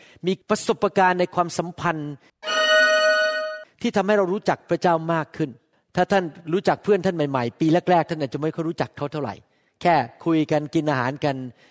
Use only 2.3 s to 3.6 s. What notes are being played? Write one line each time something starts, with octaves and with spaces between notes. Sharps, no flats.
D#5 F#6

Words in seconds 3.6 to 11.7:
ที่ทำให้เรารู้จักพระเจ้ามากขึ้นถ้าท่านรู้จักเพื่อนท่านใหม่ๆ ปีแรกๆท่านอาจจะไม่ค่อยรู้จักเขาเท่าไหร่แค่คุยกันกินอาหารกัน